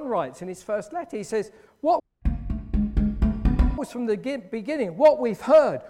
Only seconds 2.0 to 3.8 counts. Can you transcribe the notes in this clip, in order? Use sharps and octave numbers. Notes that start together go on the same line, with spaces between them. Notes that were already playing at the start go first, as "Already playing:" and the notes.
A#3
A3
G#3
G#3
A3
B3
B3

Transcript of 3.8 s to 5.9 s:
was from the beginning, what we've heard,